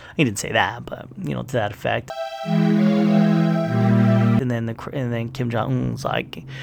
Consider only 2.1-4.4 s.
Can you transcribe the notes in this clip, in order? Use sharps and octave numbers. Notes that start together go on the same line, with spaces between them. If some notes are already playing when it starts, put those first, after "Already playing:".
Already playing: E5 G5
E3 G#3
C#5 F5
E5 G5
A#2 G3 A#3
E5 G5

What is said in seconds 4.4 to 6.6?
And then the and then Kim Jong Un's like